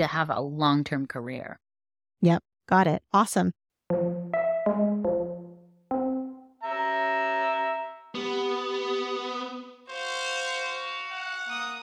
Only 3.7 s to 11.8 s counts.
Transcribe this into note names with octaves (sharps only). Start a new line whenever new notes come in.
F3
E5
G#3
F3
C4
E5 A#5
B3 G4
F#4 C5 F5
F#5
A#3 D#6